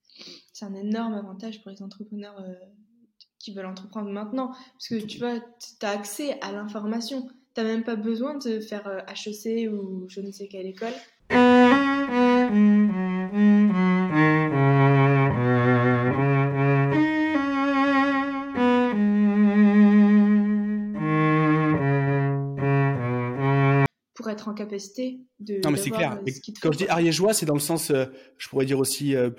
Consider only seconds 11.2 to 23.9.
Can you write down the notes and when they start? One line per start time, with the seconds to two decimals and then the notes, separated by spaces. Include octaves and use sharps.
11.32 B3
11.72 C#4
12.12 B3
12.53 G#3
12.93 F#3
13.33 G#3
13.74 F#3
14.14 D#3
14.54 C#3
15.35 B2
16.15 C#3
16.56 C#3
16.96 D#4
17.35 C#4
18.57 B3
18.97 G#3
20.98 D#3
21.79 C#3
22.60 C#3
23.00 B2
23.40 C#3